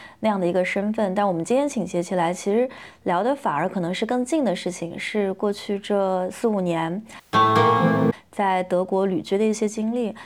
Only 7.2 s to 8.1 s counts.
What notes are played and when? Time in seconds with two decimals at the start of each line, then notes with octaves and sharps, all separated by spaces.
7.33 A2 A3
7.56 A#2 A#3
7.78 E3 A3 C4